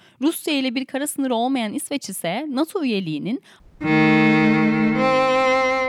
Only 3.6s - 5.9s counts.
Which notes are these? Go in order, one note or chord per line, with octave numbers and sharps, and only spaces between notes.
D#3 A3
C4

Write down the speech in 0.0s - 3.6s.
Rusya ile bir kara sınırı olmayan İsveç ise NATO üyeliğinin